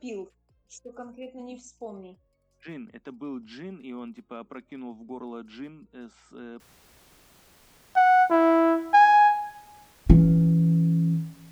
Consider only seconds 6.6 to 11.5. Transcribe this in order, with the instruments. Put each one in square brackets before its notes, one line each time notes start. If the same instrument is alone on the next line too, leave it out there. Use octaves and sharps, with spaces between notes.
[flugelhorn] F#5
E4
G#5
[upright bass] E3 C#4